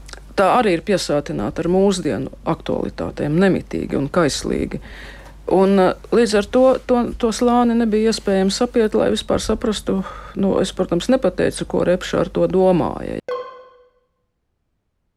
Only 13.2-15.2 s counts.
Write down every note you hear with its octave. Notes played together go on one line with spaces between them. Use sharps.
B4 C6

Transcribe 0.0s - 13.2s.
tā arī ir piesātināta ar mūsdienu aktualitātēm, nemitīgi un kaislīgi. Uh, Un, uh, līdz ar to, to, to slāni nebija iespējams apiet, lai vispār saprastu. Nu, es, protams, nepateicu, ko Repša ar to domāja.